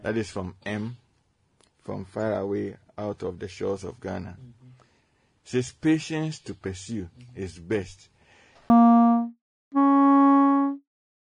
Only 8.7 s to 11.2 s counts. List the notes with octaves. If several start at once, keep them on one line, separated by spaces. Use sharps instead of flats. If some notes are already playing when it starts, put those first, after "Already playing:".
Already playing: A#3
C#4